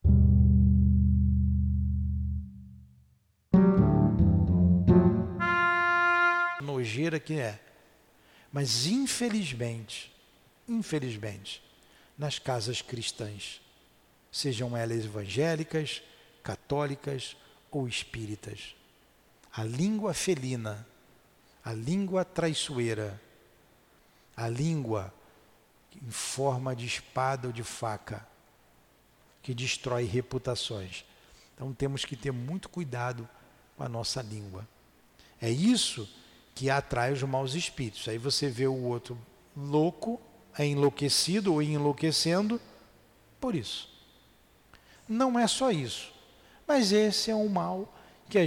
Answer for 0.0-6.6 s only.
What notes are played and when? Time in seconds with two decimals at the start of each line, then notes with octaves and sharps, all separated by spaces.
0.04 D#2 G#2 B2 G3
3.54 F#3 G3
3.77 D2 A2
4.19 E2 G2
4.47 F2
4.87 F2 A2 F3 F#3
5.41 F4